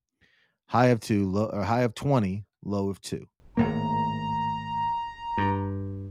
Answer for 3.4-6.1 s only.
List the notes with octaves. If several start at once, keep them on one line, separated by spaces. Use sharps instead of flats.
G#1 A2 A#3 A#5
G2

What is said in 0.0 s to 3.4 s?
High of two, low, high of 20, low of two.